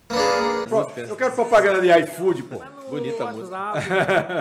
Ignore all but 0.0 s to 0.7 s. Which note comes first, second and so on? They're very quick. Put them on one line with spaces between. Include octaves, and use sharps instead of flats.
A#3 B3 D4 G#4